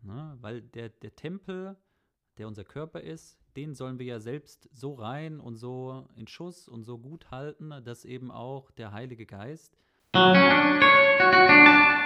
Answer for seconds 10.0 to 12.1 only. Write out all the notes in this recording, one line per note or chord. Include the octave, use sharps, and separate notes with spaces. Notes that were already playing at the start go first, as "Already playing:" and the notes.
F#3
C#4
D4
C#5
F#4
F#4
D4
A5